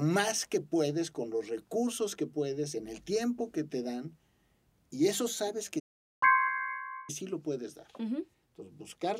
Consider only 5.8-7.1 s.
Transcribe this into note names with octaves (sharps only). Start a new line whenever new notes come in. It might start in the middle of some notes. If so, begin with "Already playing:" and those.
C6 C#6 G6 G#6 C7 C#7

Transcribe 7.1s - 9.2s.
sí lo puedes dar. Entonces, buscar